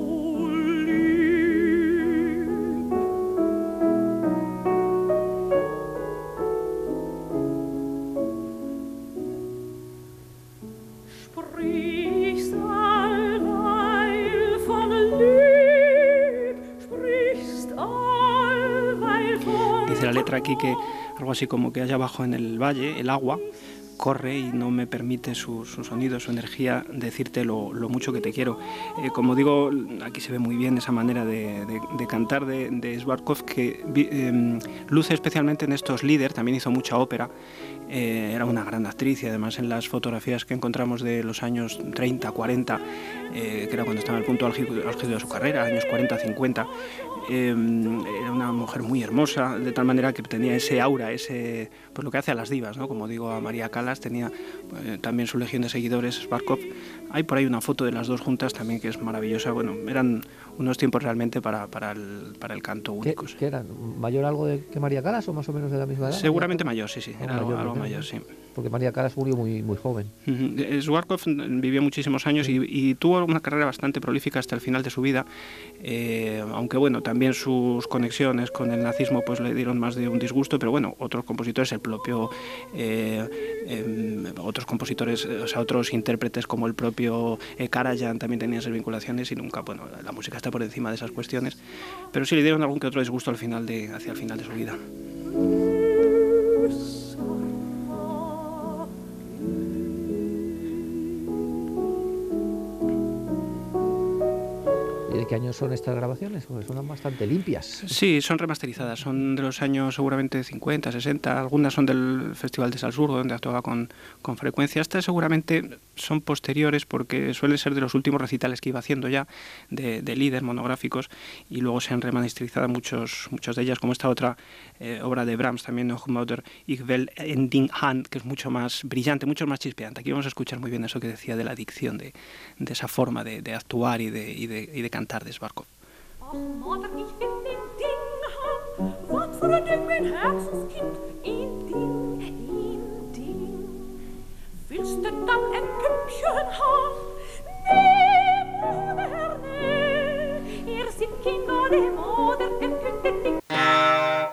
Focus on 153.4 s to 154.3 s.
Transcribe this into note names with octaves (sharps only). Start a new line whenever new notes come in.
C3 D#3